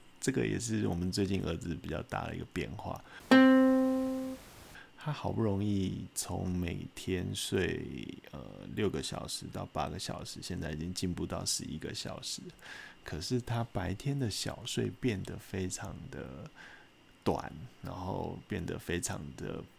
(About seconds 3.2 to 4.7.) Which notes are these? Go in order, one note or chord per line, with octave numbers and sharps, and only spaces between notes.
C4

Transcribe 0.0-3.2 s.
这个也是我们最近儿子比较大的一个变化。